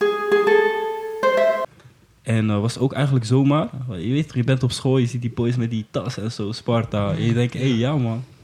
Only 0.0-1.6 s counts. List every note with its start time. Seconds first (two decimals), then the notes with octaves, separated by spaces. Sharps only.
0.01 G#4
0.32 G#4
0.47 A4
1.23 C5
1.37 E5